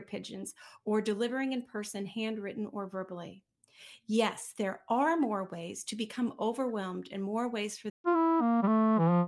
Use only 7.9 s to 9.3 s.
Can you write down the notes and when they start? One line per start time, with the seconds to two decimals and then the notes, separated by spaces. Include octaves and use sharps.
8.06 F4
8.14 E4
8.41 A#3
8.63 G3
8.67 A3
8.99 E3
9.10 F3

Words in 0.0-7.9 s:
pigeons, or delivering in person, handwritten or verbally. Yes, there are more ways to become overwhelmed and more ways for